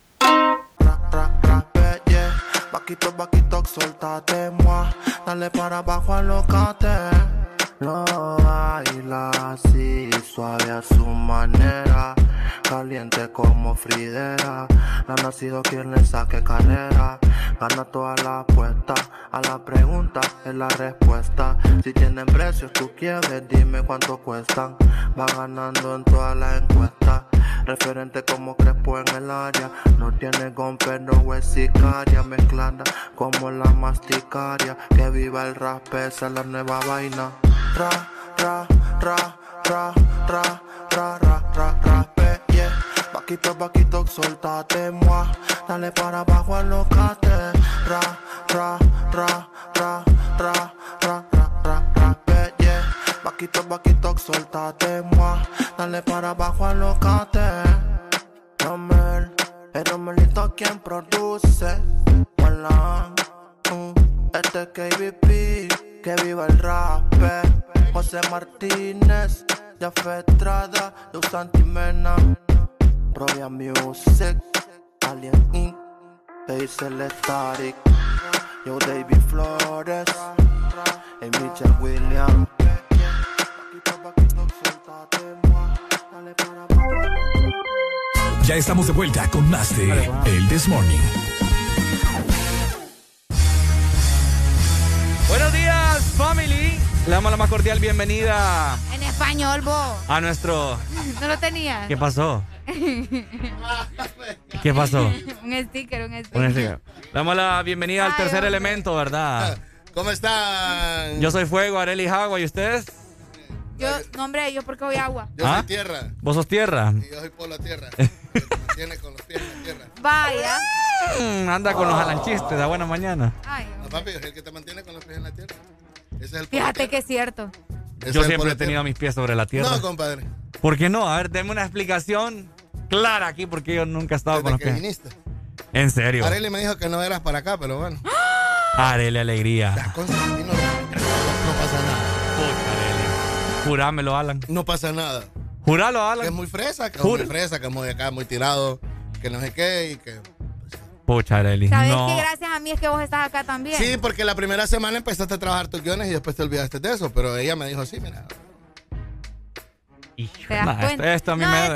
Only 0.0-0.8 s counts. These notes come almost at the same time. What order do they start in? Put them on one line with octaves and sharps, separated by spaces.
C4 F#4 D#4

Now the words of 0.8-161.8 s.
ra, ra, ra, pe, yeah. Paquito, paquito, soltate, moi. Dale para abajo, alocate. su manera. Caliente como Fridera, no ha nacido quien le saque carrera. Gana toda la apuesta, a la pregunta es la respuesta. Si tienen precios, tú quieres, dime cuánto cuestan. Va ganando en todas las encuestas. Referente como Crespo en el área, no tiene con no es sicaria, mezclada como la masticaria. Que viva el rap, esa es la nueva vaina. Ra, ra, ra, ra, ra ra, ra, ra, ra, yeah. Vaquito, vaquito, soltate, moi. Dale para abajo, alocate. Ra, ra, ra, ra, ra, ra, ra, ra, ra, yeah. Vaquito, vaquito, soltate, moi. Dale para abajo, alocate. Romel, el Romelito quien produce. Hola, mm, este es KBP, que viva el rap. José Martínez, ya Estrada, Luz Antimena, Royal Music, Alien Inc., Hazel Static, Yo David Flores, y Mitchell Williams. Ya estamos de vuelta con más de El This Morning. Buenos días, family. Le damos la más cordial bienvenida En español, vos. a nuestro. No lo tenía. ¿Qué pasó? ¿Qué pasó? un sticker, un sticker. Un sticker. Le damos la bienvenida al tercer hombre. elemento, ¿verdad? ¿Cómo están? Yo soy Fuego, Areli Jagua, ¿y ustedes? Yo, no, hombre, yo porque voy agua. Yo ¿Ah? soy tierra. ¿Vos sos tierra? Y yo soy por la tierra. Mantiene con los pies en la tierra. Vaya. Mm, anda con los alanchistes, da buena mañana. Ay, No, papi, es el que te mantiene con los pies en la tierra. Ese es el fíjate que es cierto. Ese Yo es siempre he tenido mis pies sobre la tierra. No, compadre. ¿Por qué no? A ver, denme una explicación clara aquí porque yo nunca he estado con los que pies. viniste. En serio. Arely me dijo que no eras para acá, pero bueno. Arele alegría. Constantino, no pasa nada. Jurámelo, Alan. No pasa nada. Juralo, Alan. Que es muy fresa, que es muy fresa, que es muy acá, muy tirado, que no sé qué y que... Pucha, Areli. ¿Sabes No. que gracias a mí es que vos estás acá también? Sí, porque la primera semana empezaste a trabajar tus guiones y después te olvidaste de eso, pero ella me dijo así, mira. ¿Te das Nah, esto, cuenta? esto a mí No, me, esto